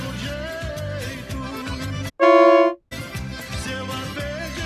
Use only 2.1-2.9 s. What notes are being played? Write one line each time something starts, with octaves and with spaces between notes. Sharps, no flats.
E4 F4 C#5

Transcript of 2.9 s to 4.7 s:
Se eu a vejo